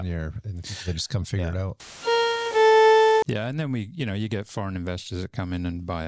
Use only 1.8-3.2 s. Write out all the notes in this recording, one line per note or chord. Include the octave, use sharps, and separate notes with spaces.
A#4
A4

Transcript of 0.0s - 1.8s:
and your and they just come figure it out.